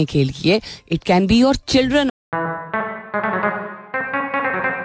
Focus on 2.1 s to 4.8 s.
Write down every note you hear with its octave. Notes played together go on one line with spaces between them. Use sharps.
E3
A3
G#3
A3
F#3
G#3
C4
C#4
C#4
C4
F#3
C4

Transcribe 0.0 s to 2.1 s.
के लिए it can be your children